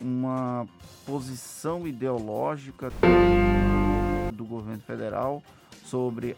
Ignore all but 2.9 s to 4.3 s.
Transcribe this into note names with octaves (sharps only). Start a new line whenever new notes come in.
G1 D3 F3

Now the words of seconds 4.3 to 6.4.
do governo federal sobre